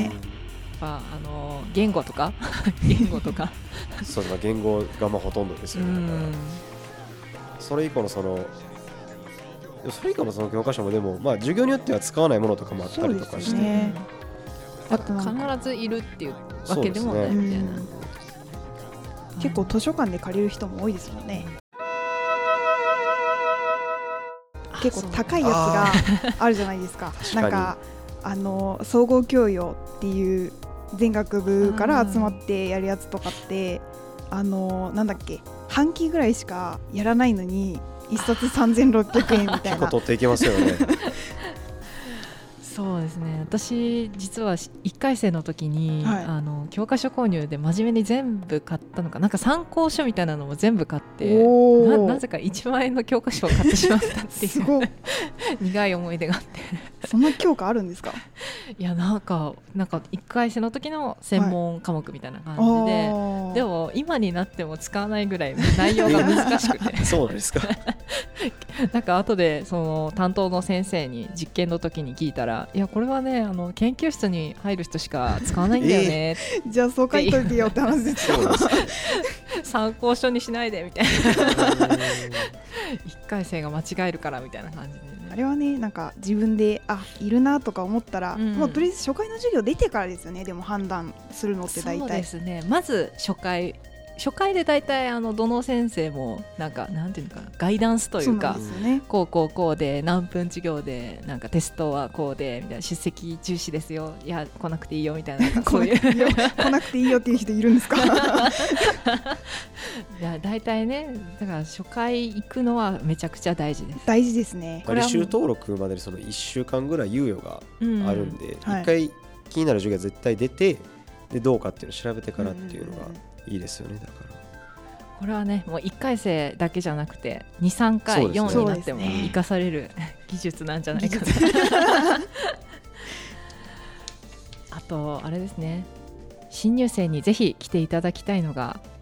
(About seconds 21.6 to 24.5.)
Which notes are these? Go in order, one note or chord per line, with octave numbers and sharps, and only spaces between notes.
B4 E5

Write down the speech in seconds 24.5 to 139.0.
あ結構高いやつがあるじゃないですか。なんかあの総合教養っていう全学部から集まってやるやつとかってあのなんだっけ。半期ぐらいしかやらないのに 一冊3600円みたいな。結構取っていけますよね。そうですね。私実は1回生の時に、はい。あの教科書購入で真面目に全部買ったのか。なんか参考書みたいなのも全部買ってななぜか1万円の教科書を買ってしまったっていう。すごい苦い思い出があってそんな教科あるんですか？いやなんかなんか1回生の時の専門科目みたいな感じで、あー。でも今になっても使わないぐらい内容が難しくて。そうなんですか。なんか後でその担当の先生に実験の時に聞いたら「いやこれはねあの研究室に入る人しか使わないんだよね」じゃあそう書いといてよって話ですよ。参考書にしないでみたいな。1回生が間違えるからみたいな感じで。ねあれはねなんか自分であいるなとか思ったら、うん。もうとりあえず初回の授業出てからですよね。でも判断するのって大そうで体すね。まず初回初回で大体あのどの先生もなんかなんていうのかなガイダンスというかこうこうこうで何分授業でなんかテストはこうでみたいな出席重視ですよ。いや来なくていいよみたいなそういう。来なくていいよ。っていう人いるんですか？いや大体ねだから初回行くのはめちゃくちゃ大事です、大事ですね。これは履修登録までにその1週間ぐらい猶予がうん。あるんで、はい一回気になる授業は絶対出てでどうかっていうのを調べてからっていうのがいいですよねだから。これはねもう1回生だけじゃなくて23回、ね。4になっても生かされる 技術なんじゃないかな。あとあれですね。新入生にぜひ来ていただきたいのが、